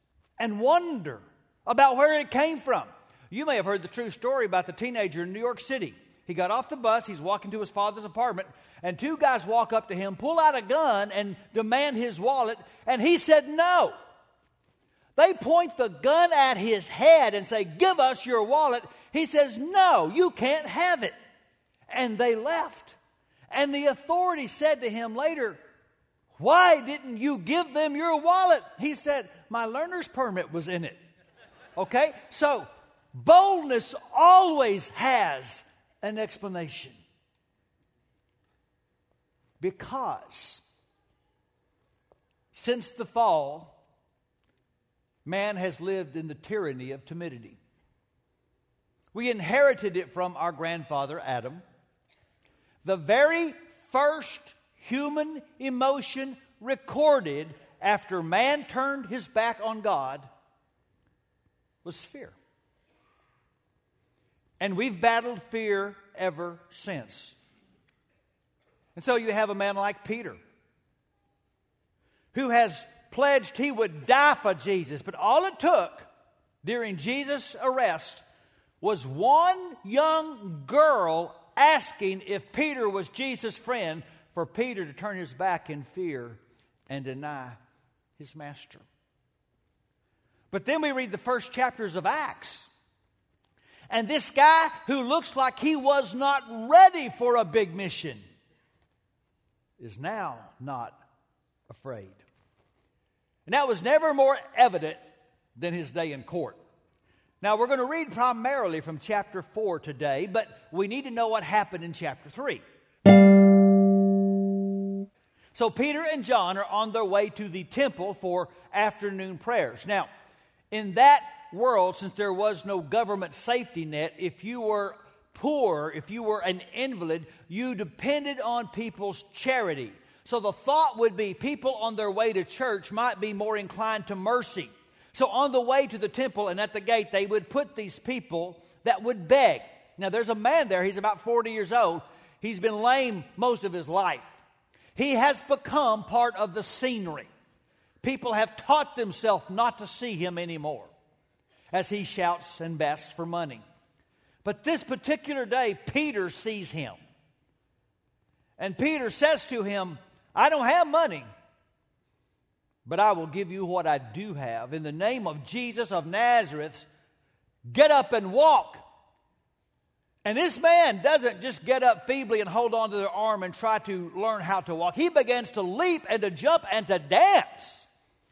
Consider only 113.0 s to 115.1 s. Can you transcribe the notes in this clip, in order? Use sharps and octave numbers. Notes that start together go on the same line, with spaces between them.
G3 F5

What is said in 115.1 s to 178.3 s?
So Peter and John are on their way to the temple for afternoon prayers. Now, in that world, since there was no government safety net, if you were poor, if you were an invalid, you depended on people's charity. So the thought would be people on their way to church might be more inclined to mercy. So on the way to the temple and at the gate, they would put these people that would beg. Now, there's a man there, he's about 40 years old. He's been lame most of his life. He has become part of the scenery. People have taught themselves not to see him anymore as he shouts and bests for money. But this particular day, Peter sees him. And Peter says to him, I don't have money, but I will give you what I do have. In the name of Jesus of Nazareth, get up and walk. And this man doesn't just get up feebly and hold on to their arm and try to learn how to walk. He begins to leap and to jump and to dance.